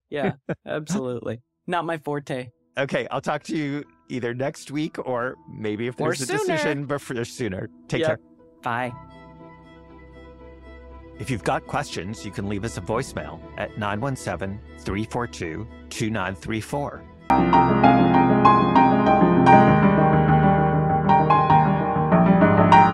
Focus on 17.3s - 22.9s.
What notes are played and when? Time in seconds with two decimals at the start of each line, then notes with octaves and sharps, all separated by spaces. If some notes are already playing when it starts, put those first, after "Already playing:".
Already playing: C2 G5 A#5
17.38 F3
17.53 C3 G5 A#5
17.69 G#3
17.83 C2 F5 G#5
17.99 F3
18.14 C3 G5 A#5
18.30 G#3
18.45 C2 G#5 C6
18.60 F3
18.75 C3 G5 A#5
18.91 G#3
19.06 C2 D#5 G5
19.21 F3
19.37 C3
19.46 G5 A#5
19.52 G#3
19.67 D#2
19.83 G3
19.97 D#3
20.13 D#2
20.28 D#2
20.43 G3
20.58 D#3
20.73 D#2
20.89 D#2
21.04 G3 G5 A#5
21.19 D#3
21.30 D#2 G#5 C6
21.50 D#2 G5 A#5
21.65 G3
21.81 D#3
21.96 D#2
22.12 A#1
22.26 G3
22.41 G#2
22.57 A#1
22.72 G5 A#5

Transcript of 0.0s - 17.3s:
yeah, absolutely. Not my forte. Okay. I'll talk to you either next week or maybe if there's a decision before sooner. Take yep. care. Bye. If you've got questions, you can leave us a voicemail at 917 342 2934.